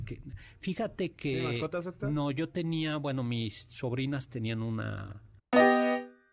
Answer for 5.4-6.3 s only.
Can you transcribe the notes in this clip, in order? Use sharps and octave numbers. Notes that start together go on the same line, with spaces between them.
B3 G4 D#5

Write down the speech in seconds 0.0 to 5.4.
que... Fíjate que... ¿Tiene mascotas, doctor? No, yo tenía, bueno, mis sobrinas tenían una